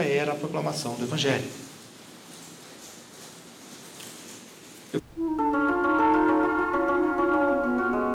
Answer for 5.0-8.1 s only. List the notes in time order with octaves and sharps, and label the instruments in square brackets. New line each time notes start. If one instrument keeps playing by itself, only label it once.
[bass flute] E4
D#4
[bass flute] D4 [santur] A4
[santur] C#4
F4
[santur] C#4 [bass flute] D#4
[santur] A4
F4
C#4
F4
F4
[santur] C#4 [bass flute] E4
[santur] C#4
[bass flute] D#4
[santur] F4
[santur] C#4 [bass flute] E4
[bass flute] D#4
[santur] C#4
[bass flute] D4
[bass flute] C4 [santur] C#4
[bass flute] B3 [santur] C#4
[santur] F#4
[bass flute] B3
[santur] G#3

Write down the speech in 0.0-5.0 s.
era a proclamação do Evangelho. Eu